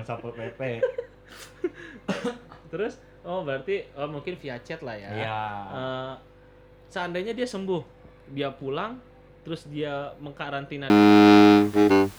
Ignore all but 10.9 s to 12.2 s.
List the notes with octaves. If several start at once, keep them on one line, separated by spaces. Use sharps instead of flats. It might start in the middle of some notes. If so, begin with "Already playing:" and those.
Already playing: G#2
G#2
G2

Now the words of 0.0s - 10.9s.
satpol pp terus oh berarti oh, mungkin via chat lah ya. Iya. Eh, seandainya dia sembuh dia pulang terus dia mengkarantina